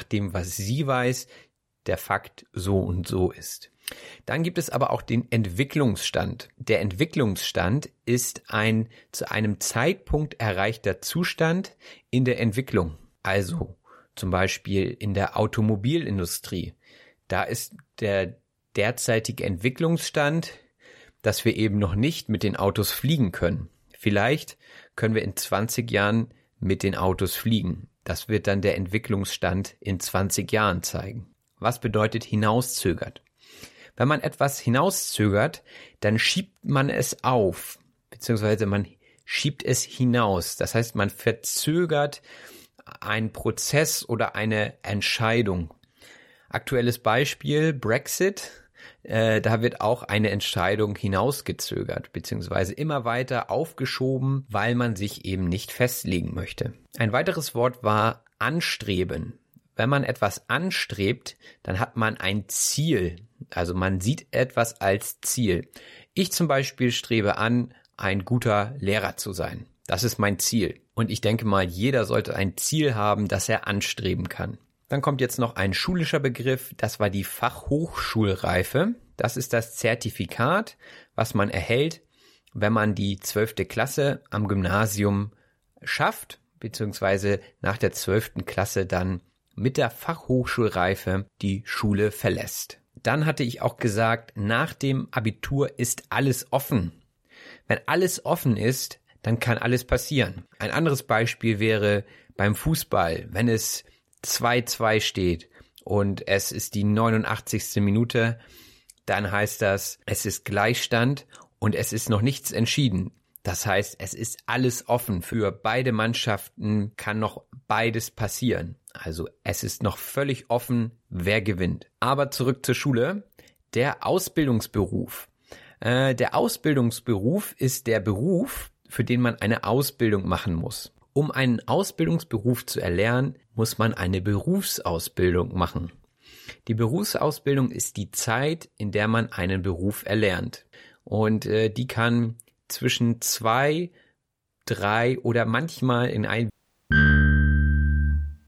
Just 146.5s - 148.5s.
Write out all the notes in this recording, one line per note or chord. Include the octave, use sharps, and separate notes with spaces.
D2 G6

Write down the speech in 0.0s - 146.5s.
dem, was sie weiß, der Fakt so und so ist. Dann gibt es aber auch den Entwicklungsstand. Der Entwicklungsstand ist ein zu einem Zeitpunkt erreichter Zustand in der Entwicklung. Also zum Beispiel in der Automobilindustrie. Da ist der derzeitige Entwicklungsstand, dass wir eben noch nicht mit den Autos fliegen können. Vielleicht können wir in 20 Jahren mit den Autos fliegen. Das wird dann der Entwicklungsstand in 20 Jahren zeigen. Was bedeutet hinauszögert? Wenn man etwas hinauszögert, dann schiebt man es auf, beziehungsweise man schiebt es hinaus. Das heißt, man verzögert einen Prozess oder eine Entscheidung. Aktuelles Beispiel Brexit. Äh, da wird auch eine Entscheidung hinausgezögert, beziehungsweise immer weiter aufgeschoben, weil man sich eben nicht festlegen möchte. Ein weiteres Wort war anstreben. Wenn man etwas anstrebt, dann hat man ein Ziel. Also man sieht etwas als Ziel. Ich zum Beispiel strebe an, ein guter Lehrer zu sein. Das ist mein Ziel. Und ich denke mal, jeder sollte ein Ziel haben, das er anstreben kann. Dann kommt jetzt noch ein schulischer Begriff. Das war die Fachhochschulreife. Das ist das Zertifikat, was man erhält, wenn man die zwölfte Klasse am Gymnasium schafft, beziehungsweise nach der zwölften Klasse dann mit der Fachhochschulreife die Schule verlässt. Dann hatte ich auch gesagt, nach dem Abitur ist alles offen. Wenn alles offen ist, dann kann alles passieren. Ein anderes Beispiel wäre beim Fußball, wenn es 2-2 steht und es ist die 89. Minute, dann heißt das, es ist Gleichstand und es ist noch nichts entschieden. Das heißt, es ist alles offen. Für beide Mannschaften kann noch beides passieren. Also es ist noch völlig offen, wer gewinnt. Aber zurück zur Schule. Der Ausbildungsberuf. Äh, der Ausbildungsberuf ist der Beruf, für den man eine Ausbildung machen muss. Um einen Ausbildungsberuf zu erlernen, muss man eine Berufsausbildung machen. Die Berufsausbildung ist die Zeit, in der man einen Beruf erlernt. und äh, die kann zwischen zwei, drei oder manchmal in ein